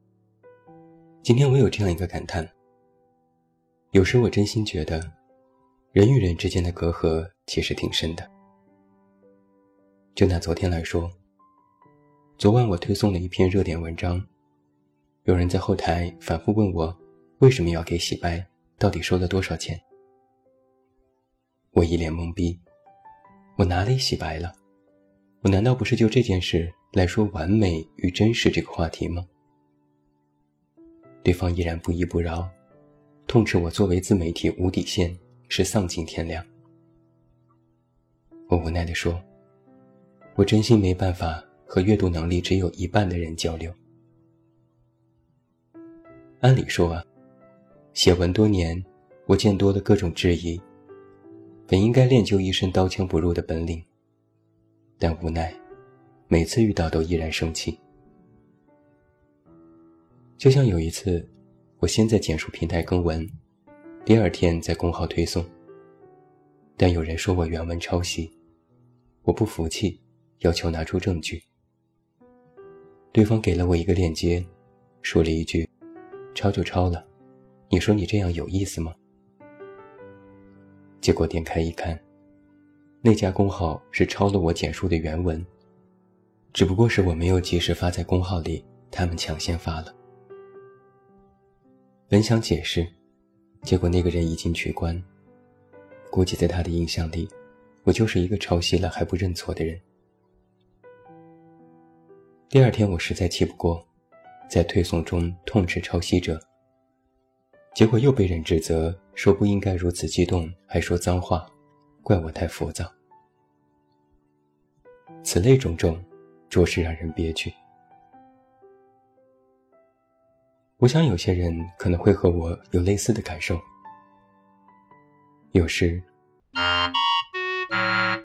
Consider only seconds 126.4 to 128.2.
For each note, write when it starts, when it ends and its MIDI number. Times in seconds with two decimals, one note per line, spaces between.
126.55 126.85 41
126.55 126.85 82
126.55 126.85 84
126.55 126.85 89
126.94 127.20 82
126.94 127.20 83
126.94 127.20 85
127.34 127.63 66
127.71 128.13 45
127.71 128.13 54
127.71 128.13 89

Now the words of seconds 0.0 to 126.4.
今天我有这样一个感叹：有时我真心觉得，人与人之间的隔阂其实挺深的。就拿昨天来说，昨晚我推送了一篇热点文章，有人在后台反复问我，为什么要给洗白？到底收了多少钱？我一脸懵逼。我哪里洗白了？我难道不是就这件事来说完美与真实这个话题吗？对方依然不依不饶，痛斥我作为自媒体无底线，是丧尽天良。我无奈地说：“我真心没办法和阅读能力只有一半的人交流。按理说啊，写文多年，我见多了各种质疑。”本应该练就一身刀枪不入的本领，但无奈，每次遇到都依然生气。就像有一次，我先在简述平台更文，第二天在公号推送，但有人说我原文抄袭，我不服气，要求拿出证据。对方给了我一个链接，说了一句：“抄就抄了，你说你这样有意思吗？”结果点开一看，那家公号是抄了我简述的原文，只不过是我没有及时发在公号里，他们抢先发了。本想解释，结果那个人已经取关。估计在他的印象里，我就是一个抄袭了还不认错的人。第二天我实在气不过，在推送中痛斥抄袭者。结果又被人指责说不应该如此激动，还说脏话，怪我太浮躁。此类种种，着实让人憋屈。我想有些人可能会和我有类似的感受。有时，